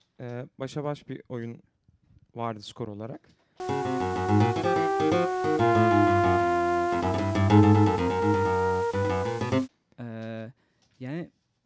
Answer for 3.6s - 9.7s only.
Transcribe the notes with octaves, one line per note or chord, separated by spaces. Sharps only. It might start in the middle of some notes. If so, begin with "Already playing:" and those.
Already playing: F#4
C#3
C3
F#2
F#2
G#2
A#2
E3
F3 G4
E3
D#3
F3 F#4
D#3
A#2 F4
A2
G#2
G2
F#2
F2
F2
F#2 E4
F#2
G2
G2
G#2 A4
G#2
G#2
F#2
F2 A#4
F#2
G#2
G2
F#2
G2 B4
G2
F#2
A#2
B2
C3